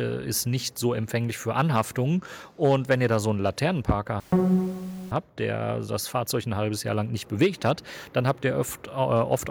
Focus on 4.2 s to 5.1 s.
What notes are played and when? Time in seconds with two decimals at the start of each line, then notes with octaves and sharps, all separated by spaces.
4.32 F#3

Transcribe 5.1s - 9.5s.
habt, der das Fahrzeug ein halbes Jahr lang nicht bewegt hat, dann habt ihr oft, äh, oft